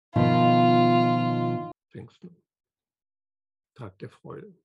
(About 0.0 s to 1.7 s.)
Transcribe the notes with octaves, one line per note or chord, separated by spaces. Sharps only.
B2 D#3 F3 F4